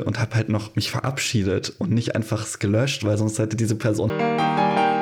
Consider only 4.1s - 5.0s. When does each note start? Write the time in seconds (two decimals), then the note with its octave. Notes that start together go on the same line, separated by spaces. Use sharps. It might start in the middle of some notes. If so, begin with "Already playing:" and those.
Already playing: D#3 G3
4.19 A#3
4.38 D#3 G5
4.57 G3 G#5
4.71 G#5
4.76 D#3 G5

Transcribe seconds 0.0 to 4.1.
Und habe halt noch mich verabschiedet und nicht einfach gelöscht, weil sonst hätte diese Person